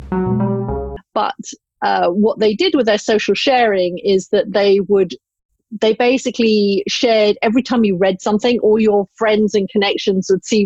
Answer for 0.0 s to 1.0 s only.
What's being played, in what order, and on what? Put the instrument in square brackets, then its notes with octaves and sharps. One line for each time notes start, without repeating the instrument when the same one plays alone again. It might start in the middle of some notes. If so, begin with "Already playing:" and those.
Already playing: [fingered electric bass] C2
[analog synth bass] F#3
[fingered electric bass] B2 G#3
[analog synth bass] G3
[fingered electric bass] C2 [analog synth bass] C#3